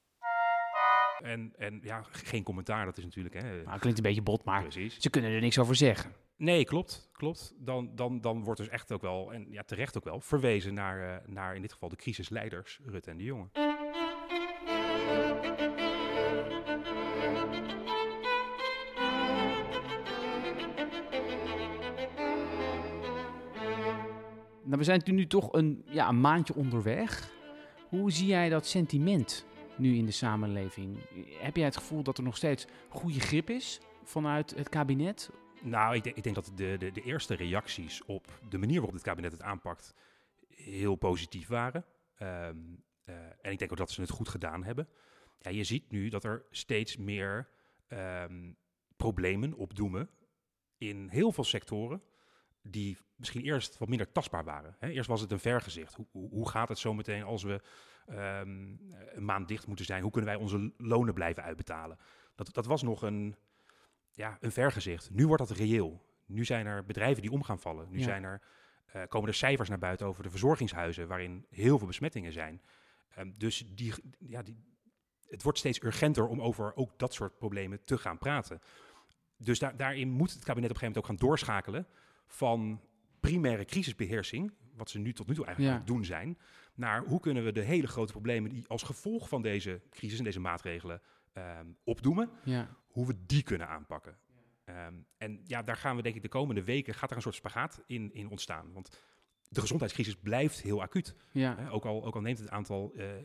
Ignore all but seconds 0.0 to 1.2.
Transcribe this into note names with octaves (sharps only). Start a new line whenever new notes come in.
F5 A#5
D5 D#5 F#5 B5 C6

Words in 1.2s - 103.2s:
En, en ja, geen commentaar, dat is natuurlijk... Hè, Nou, klinkt een beetje bot, maar Precies. ze kunnen er niks over zeggen. Nee, klopt, klopt. Dan, dan, dan wordt dus echt ook wel, en ja, terecht ook wel, verwezen naar, eh, naar in dit geval de crisisleiders, Rutte en de Jonge. Nou, we zijn nu toch een, ja, een maandje onderweg. Hoe zie jij dat sentiment nu in de samenleving? Heb jij het gevoel dat er nog steeds goede grip is vanuit het kabinet? Nou, ik denk, ik denk dat de, de, de eerste reacties op de manier waarop dit kabinet het aanpakt heel positief waren. Ehm, eh, en ik denk ook dat ze het goed gedaan hebben. Ja, je ziet nu dat er steeds meer ehm, problemen opdoemen in heel veel sectoren die misschien eerst wat minder tastbaar waren. Hè? Eerst was het een vergezicht. Hoe, hoe, hoe gaat het zo meteen als we ehm, een maand dicht moeten zijn? Hoe kunnen wij onze lonen blijven uitbetalen? Dat, dat was nog een, ja, een vergezicht. Nu wordt dat reëel. Nu zijn er bedrijven die om gaan vallen. Nu Ja. zijn er, eh, komen er cijfers naar buiten over de verzorgingshuizen, waarin heel veel besmettingen zijn. Ehm, dus die, ja, die, het wordt steeds urgenter om over ook dat soort problemen te gaan praten. Dus daar daarin moet het kabinet op een gegeven moment ook gaan doorschakelen van primaire crisisbeheersing, wat ze nu tot nu toe eigenlijk Ja. aan het doen zijn, naar hoe kunnen we de hele grote problemen die als gevolg van deze crisis en deze maatregelen ehm, opdoemen, Ja. hoe we die kunnen aanpakken. Ehm, en ja, daar gaan we denk ik de komende weken, gaat er een soort spagaat in, in ontstaan. Want de gezondheidscrisis blijft heel acuut. Ja. Ook, al, ook al neemt het aantal eh,